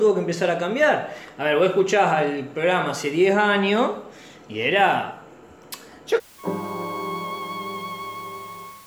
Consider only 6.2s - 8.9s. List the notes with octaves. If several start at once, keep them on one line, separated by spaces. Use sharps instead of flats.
G#2 F3 G3 C#6